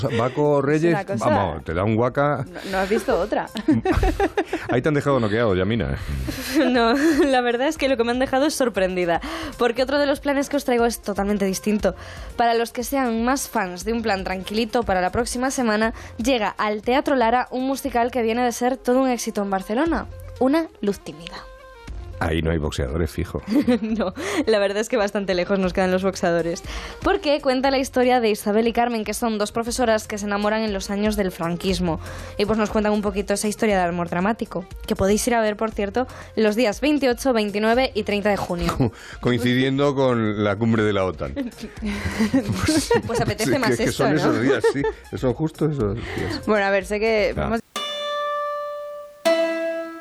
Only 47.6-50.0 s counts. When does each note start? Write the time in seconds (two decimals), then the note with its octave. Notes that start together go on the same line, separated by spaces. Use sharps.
47.76 D5
49.25 E4